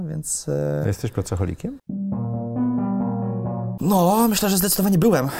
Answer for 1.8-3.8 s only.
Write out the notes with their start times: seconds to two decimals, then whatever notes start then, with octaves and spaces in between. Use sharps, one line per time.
1.89 G3
2.12 A#2
2.33 A#2
2.56 B3
2.78 G3
2.99 A#2
3.22 F#3
3.44 A#2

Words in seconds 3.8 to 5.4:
No, myślę, że zdecydowanie byłem.